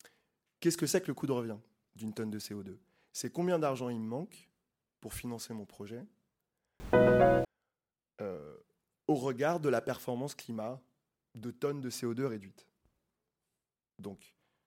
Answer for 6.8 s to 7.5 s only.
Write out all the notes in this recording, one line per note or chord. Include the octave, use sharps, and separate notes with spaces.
C#2 B2 F#3 B4 D#5
B4 D#5
C#5 F5